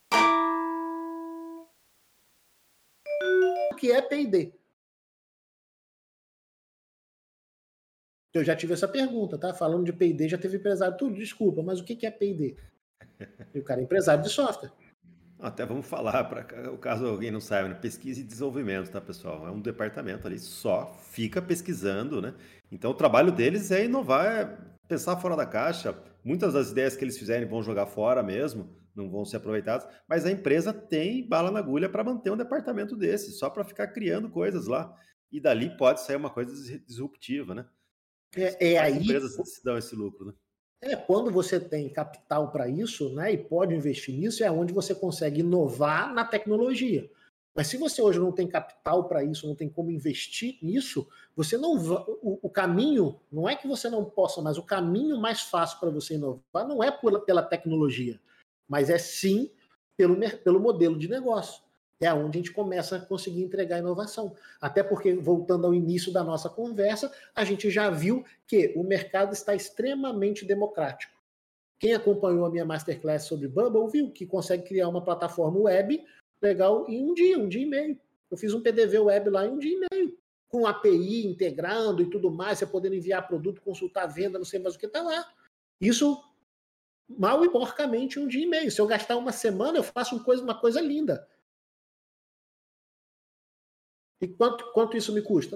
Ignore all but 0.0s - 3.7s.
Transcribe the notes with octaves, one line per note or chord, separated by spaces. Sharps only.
E4 C5 A#5 D6
D5
F#4
F5
D5